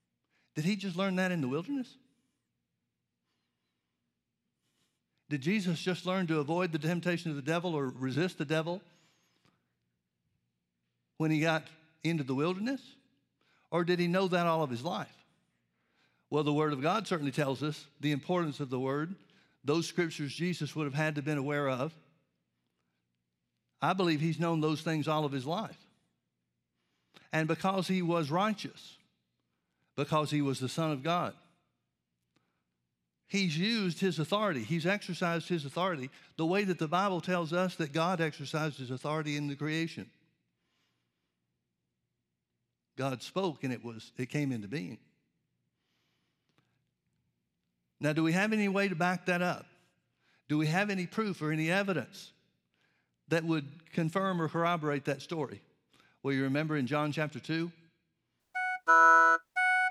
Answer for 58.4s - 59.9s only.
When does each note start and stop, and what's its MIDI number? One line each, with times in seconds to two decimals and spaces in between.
58.55 58.75 78
58.88 59.35 64
58.88 59.35 71
59.56 59.87 78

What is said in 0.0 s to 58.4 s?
Did he just learn that in the wilderness? Did Jesus just learn to avoid the temptation of the devil or resist the devil when he got into the wilderness? Or did he know that all of his life? Well, the Word of God certainly tells us the importance of the Word. Those scriptures Jesus would have had to have been aware of. I believe he's known those things all of his life. And because he was righteous, because he was the Son of God, he's used his authority. He's exercised his authority the way that the Bible tells us that God exercised his authority in the creation. God spoke and it was it came into being. Now, do we have any way to back that up? Do we have any proof or any evidence that would confirm or corroborate that story? Well, you remember in John chapter 2,